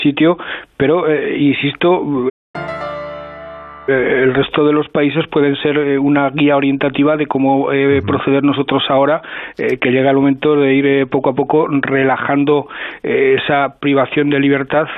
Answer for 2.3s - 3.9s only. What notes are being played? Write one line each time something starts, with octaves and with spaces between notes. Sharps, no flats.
D2 D3 F3 F5
E5
D5 F5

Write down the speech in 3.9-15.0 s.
el resto de los países pueden ser una guía orientativa de cómo proceder nosotros ahora, que llega el momento de ir poco a poco relajando esa privación de libertad